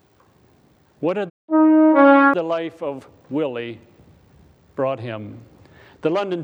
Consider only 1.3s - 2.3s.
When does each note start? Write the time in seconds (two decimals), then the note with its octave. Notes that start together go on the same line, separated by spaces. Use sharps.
1.51 D#4
1.94 C#4